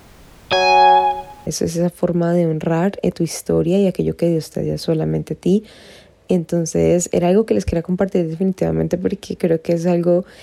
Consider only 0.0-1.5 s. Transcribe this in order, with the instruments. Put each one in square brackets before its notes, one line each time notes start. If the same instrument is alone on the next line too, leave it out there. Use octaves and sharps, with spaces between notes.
[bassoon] F#3 [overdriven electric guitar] G#5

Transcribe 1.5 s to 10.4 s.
Esa es esa forma de honrar eh, tu historia y aquello que Dios te dio solamente a ti. Entonces era algo que les quería compartir definitivamente porque creo que es algo